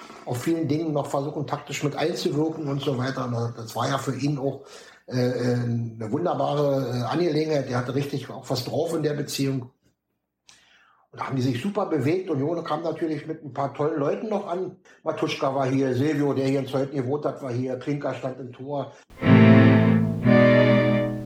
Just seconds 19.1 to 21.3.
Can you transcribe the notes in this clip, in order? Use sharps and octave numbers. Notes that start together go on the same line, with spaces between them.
A2 C3 E3 A3 A#3 C4
B2 G#3 D#4 D5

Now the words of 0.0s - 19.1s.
auf vielen Dingen noch versuchen, taktisch mit einzuwirken und so weiter. Und das war ja für ihn auch äh, äh, eine wunderbare äh, Angelegenheit. Der hatte richtig auch was drauf in der Beziehung. Und da haben die sich super bewegt. Und Jone kam natürlich mit ein paar tollen Leuten noch an. Matuschka war hier, Silvio, der hier in Zeuthen gewohnt hat, war hier, Klinker stand im Tor.